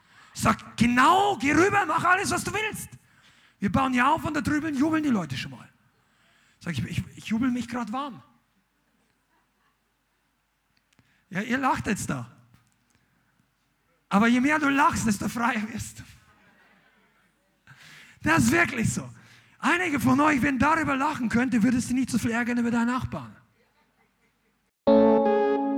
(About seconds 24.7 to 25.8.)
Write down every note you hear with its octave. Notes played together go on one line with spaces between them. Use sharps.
A3 C#4
G#4